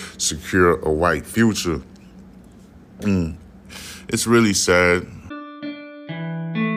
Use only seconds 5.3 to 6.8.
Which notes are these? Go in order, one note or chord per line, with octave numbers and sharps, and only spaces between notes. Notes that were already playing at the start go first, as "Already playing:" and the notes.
Already playing: D4
D4
E3
A3